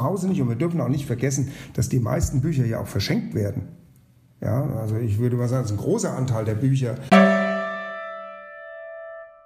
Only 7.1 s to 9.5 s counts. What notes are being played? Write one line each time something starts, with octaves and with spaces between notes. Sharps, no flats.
G3 C#5 D5 E5 D6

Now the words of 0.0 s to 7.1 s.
Hause nicht. Und wir dürfen auch nicht vergessen, dass die meisten Bücher ja auch verschenkt werden. Ja, also ich würde mal sagen, es ist ein großer Anteil der Bücher,